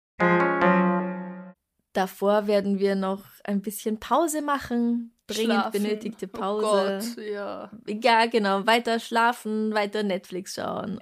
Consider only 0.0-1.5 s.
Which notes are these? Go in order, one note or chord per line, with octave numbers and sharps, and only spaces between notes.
F3 G#3
C#4
F3 F#3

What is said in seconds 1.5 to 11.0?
Davor werden wir noch ein bisschen Pause machen. Dringend schlafen. benötigte oh Pause. Oh Gott, ja. Ja, genau. Weiter schlafen, weiter Netflix schauen.